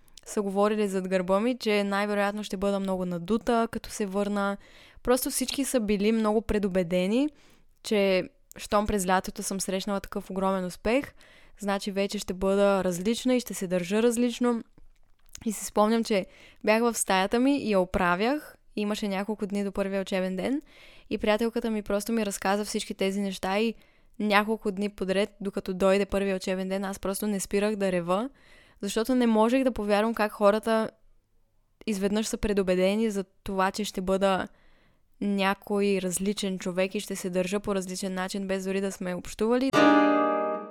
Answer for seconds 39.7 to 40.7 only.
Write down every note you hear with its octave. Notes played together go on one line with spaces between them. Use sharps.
G3 G#3 A#3 D4 D#4 G#4